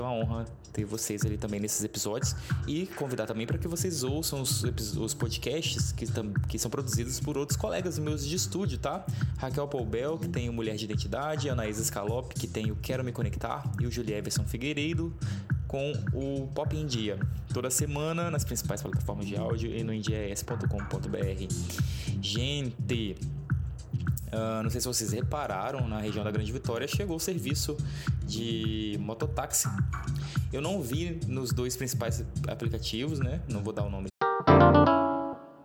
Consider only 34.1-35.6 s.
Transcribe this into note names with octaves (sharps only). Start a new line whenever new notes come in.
G4 A#4
F2 D3 G3 A#3 E4 G4
D4 F4
D4
C#4 E4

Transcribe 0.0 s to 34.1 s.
uma honra ter vocês ali também nesses episódios e convidar também para que vocês ouçam os, os podcasts que, que são produzidos por outros colegas meus de estúdio, tá? Raquel Paubel, que tem o Mulher de Identidade, Anaísa Scalop, que tem o Quero Me Conectar, e o Julie Everson Figueiredo, com o Pop em Dia, toda semana nas principais plataformas de áudio e no indies.com.br. Gente, Uh, não sei se vocês repararam, na região da Grande Vitória chegou o serviço de mototáxi. Eu não vi nos dois principais aplicativos, né? Não vou dar o nome